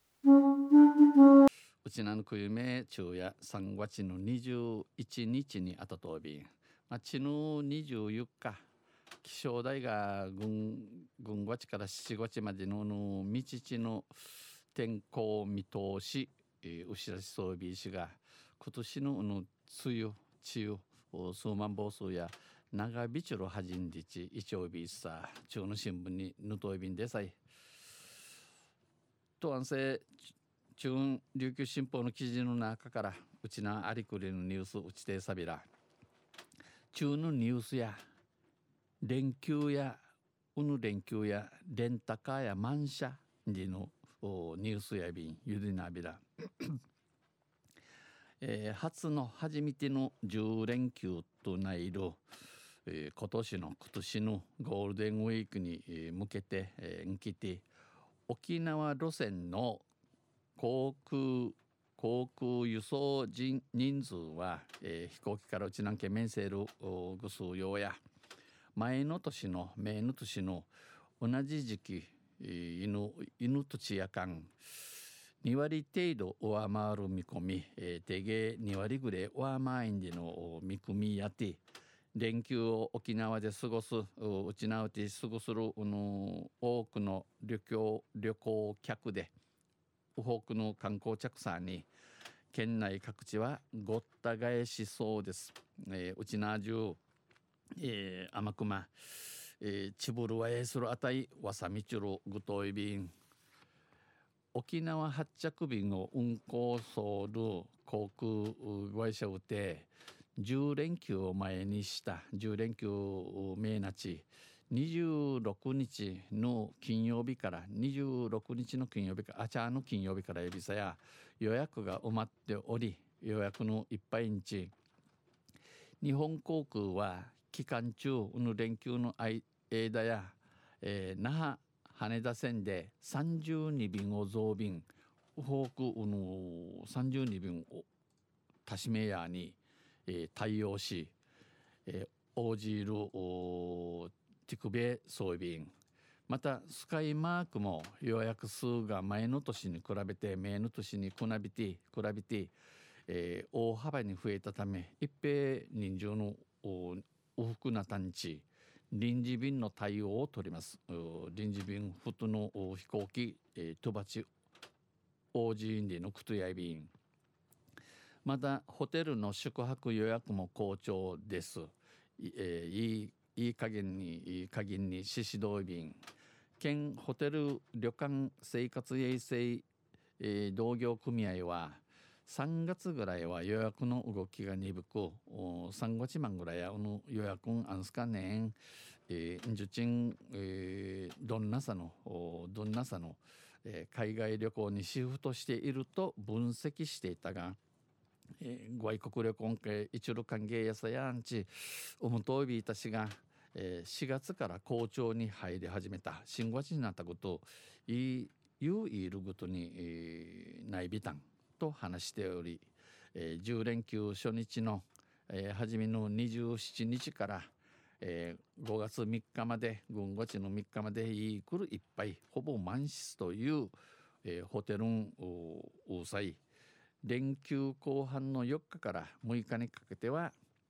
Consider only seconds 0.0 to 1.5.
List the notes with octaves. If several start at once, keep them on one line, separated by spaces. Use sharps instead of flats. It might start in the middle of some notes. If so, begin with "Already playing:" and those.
C#4
D4
D4
C#4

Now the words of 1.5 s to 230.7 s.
うちなのくゆめ昼夜3月の21日にあたとび。まあちの24日 気象台が軍 軍月から7月までのの道地の 天候見通し、えー、牛らし装備士が今年のの梅雨梅雨数万房数や長引ちろはじんりち一応ビさ中の新聞にぬといびんでさいと安政中琉球新報の記事の中からうちなありくりのニュースうちてさびら。中のニュースや連休やうぬ連休やレンタカーや満車でのニュースやびんゆでなびら、えー、初の初めての10連休とないる、えー、今年の今年のゴールデンウィークに向けて、えー、来て沖縄路線の航空航空輸送人人数は、えー、飛行機からうちなんけ面せるぐすうようや。前の年の前の年の同じ時期犬犬とちやかん 2割程度上回る見込み、えー、定芸2割ぐらい上回んでの見込みやて 連休を沖縄で過ごすうちなうて過ごするの多くの旅行旅行客で多くの観光客さんに県内各地はごった返しそうです。えー、うちな中えー、甘くま、えー、ちぶるわえするあたいわさみちゅるぐとい便沖縄発着便を運行する航空会社をて 10連休を前にした10連休 名なち 26日の金曜日から26日の金曜日からあちゃの金曜日からエビさや 予約が埋まっており予約のいっぱいにち。日本航空は期間中の連休の間や、えー、那覇 羽田線で32便を増便 多くの32便を たしめやに、えー、対応し、えー、応じるティクベ装備便またスカイマークも予約数が前の年に比べて前の年に比べて比べて、えー、大幅に増えたため一平人数の往復な探知臨時便の対応を取ります。臨時便フトの飛行機、えー、トバチオージーンでのクトヤイ便またホテルの宿泊予約も好調です、えー、いいいい加減にいい加減に獅子同便。県ホテル旅館生活衛生、えー、同業組合は 3月ぐらいは予約の動きが鈍く3月万ぐらいやの予約あんすかねん、えー、受賃、えー、どんなさのどんなさの、えー、海外旅行にシフトしていると分析していたが、えー、外国旅行系一路歓迎やさやんちおむとびいたしが、えー、4月から好調に入り始めた。新月になったことをいい言ういることに、えー、ないびたんと話しており、えー、10連休初日の、えー、初めの27日から、えー、5月3日まで軍ごちの3日までいいくるいっぱいほぼ満室という、えー、ホテルンウサイ 連休後半の4日から6日にかけては